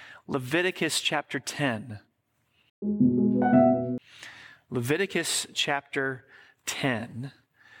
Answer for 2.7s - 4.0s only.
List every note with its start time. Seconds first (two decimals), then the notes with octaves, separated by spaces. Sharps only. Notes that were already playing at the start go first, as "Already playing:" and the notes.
2.82 G#3
3.00 B2
3.18 G#3
3.35 B3
3.42 F#5
3.52 B2 E5
3.71 B3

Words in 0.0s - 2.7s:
Leviticus chapter 10.